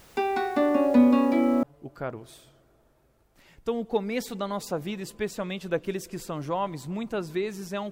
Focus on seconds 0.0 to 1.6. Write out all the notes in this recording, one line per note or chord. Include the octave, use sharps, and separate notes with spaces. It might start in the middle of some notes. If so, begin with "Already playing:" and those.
G4
F#4
D4
C#4
B3
C#4
E4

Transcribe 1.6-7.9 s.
o caroço. Então, o começo da nossa vida, especialmente daqueles que são jovens, muitas vezes é um